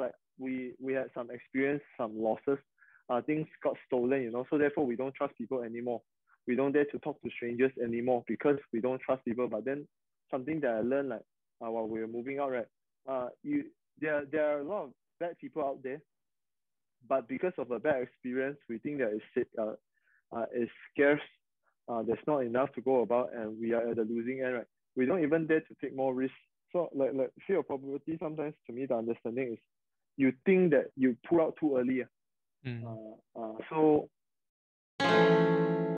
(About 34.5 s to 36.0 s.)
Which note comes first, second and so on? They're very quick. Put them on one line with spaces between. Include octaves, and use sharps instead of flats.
C#4 F3 A3 E3